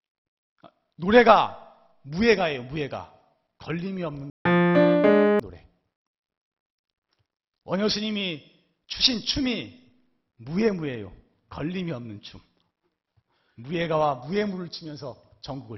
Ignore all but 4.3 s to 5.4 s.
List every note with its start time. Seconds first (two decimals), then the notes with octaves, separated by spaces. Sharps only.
4.45 F3
4.75 D4
5.04 G#3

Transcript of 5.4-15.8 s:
노래. 원효 스님이 추신 춤이 무예무예요. 걸림이 없는 춤. 무예가와 무예무를 추면서 전국을